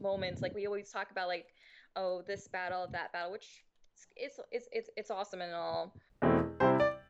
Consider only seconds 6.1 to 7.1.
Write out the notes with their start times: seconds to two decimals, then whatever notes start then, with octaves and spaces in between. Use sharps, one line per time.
6.22 E2 B2 A3 C4 E4
6.60 C3 G3 C4 E4 C5
6.80 D5